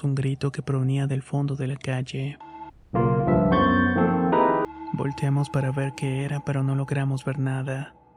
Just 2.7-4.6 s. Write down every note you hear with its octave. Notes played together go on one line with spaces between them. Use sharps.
B1 C#3 A#3 F4 A#4
C#2 G2 F3 E5
F#2 B3 C5 C#6 G6 A6
D#3 F3 A#3 C4 A4
D#4 E4 G4 G#4 B4 A#5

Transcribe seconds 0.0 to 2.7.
un grito que provenía del fondo de la calle.